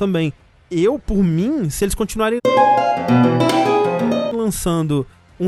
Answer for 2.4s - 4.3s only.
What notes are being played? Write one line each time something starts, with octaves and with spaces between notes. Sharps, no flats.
C5
G#5
F5
F2
B2
E3
E4
G5
G#4
F3
D#2
D#5